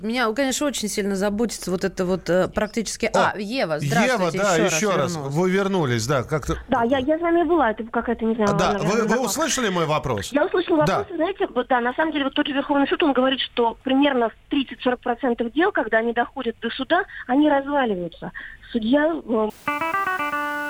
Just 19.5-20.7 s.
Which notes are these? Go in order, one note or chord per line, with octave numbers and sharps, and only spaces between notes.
D4
E4
G4
F#4
D4
D4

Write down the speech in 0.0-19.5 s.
Меня, конечно, очень сильно заботится вот это вот э, практически... А, Ева, здравствуйте, Ева, да, еще, раз. вернулась. Вы вернулись, да, как-то... Да, я, я с вами была, это какая-то, не знаю... Да, наверное, вы, вы услышали мой вопрос? Я услышала Да. вопрос, и знаете, вот, да, на самом деле вот тот же Верховный суд, он говорит, что примерно в 30-40% дел, когда они доходят до суда, они разваливаются. Судья э,